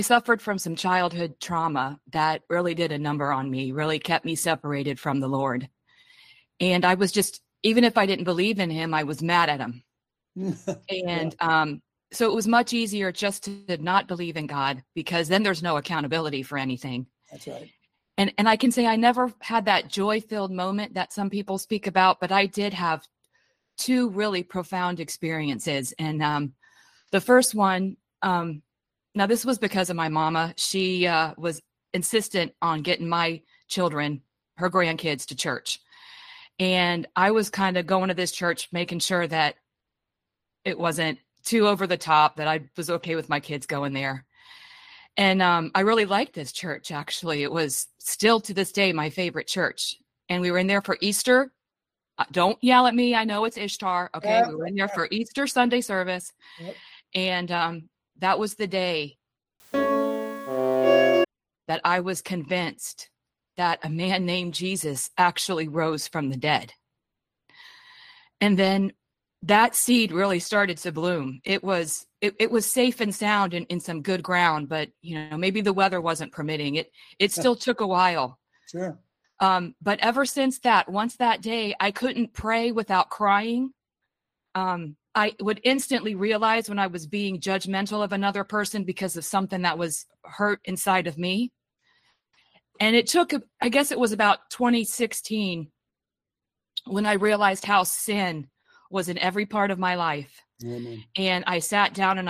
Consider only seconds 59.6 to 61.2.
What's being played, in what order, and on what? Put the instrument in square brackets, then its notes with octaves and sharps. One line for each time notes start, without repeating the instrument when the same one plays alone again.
[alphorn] A3 [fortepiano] C#4
[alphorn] C3
[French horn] F4 [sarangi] C#5